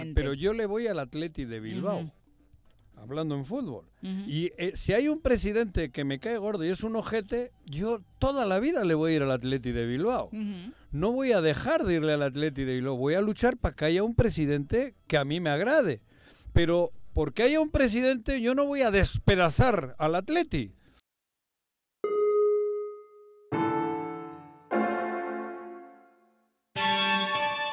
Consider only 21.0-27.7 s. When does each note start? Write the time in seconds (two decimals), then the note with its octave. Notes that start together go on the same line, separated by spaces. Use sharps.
22.04 G#4
23.52 D3 E3 A4
24.71 A3 C#4 F4 F#4 C5
26.76 G3 A5 C#6
27.36 D5 A5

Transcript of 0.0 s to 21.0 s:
Ver, pero yo le voy al Atleti de Bilbao hablando en fútbol. Y eh, si hay un presidente que me cae gordo y es un ojete, yo toda la vida le voy a ir al Atleti de Bilbao. No voy a dejar de irle al Atleti de Bilbao, voy a luchar para que haya un presidente que a mí me agrade. Pero porque haya un presidente, yo no voy a despedazar al Atleti.